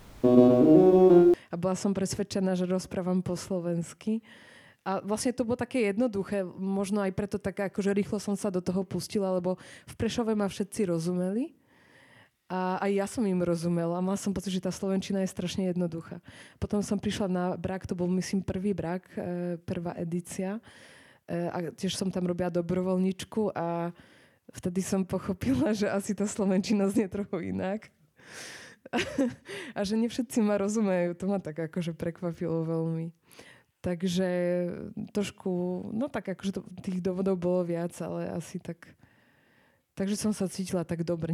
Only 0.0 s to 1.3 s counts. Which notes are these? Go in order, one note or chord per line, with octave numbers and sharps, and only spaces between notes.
B2
B2
B2
D#3
F#3
F#3
F3